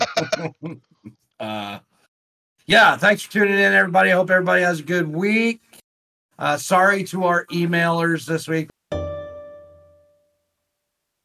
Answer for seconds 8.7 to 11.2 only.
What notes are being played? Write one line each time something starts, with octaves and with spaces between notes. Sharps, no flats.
F2 D#3 D5